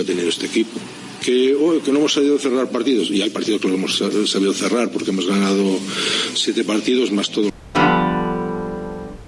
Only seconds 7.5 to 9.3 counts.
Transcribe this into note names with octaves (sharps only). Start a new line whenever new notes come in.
D3 F3 G3 B3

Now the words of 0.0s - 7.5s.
tenido este equipo que, oh, que no hemos sabido cerrar partidos, y hay partidos que lo hemos sabido cerrar porque hemos ganado siete partidos más todos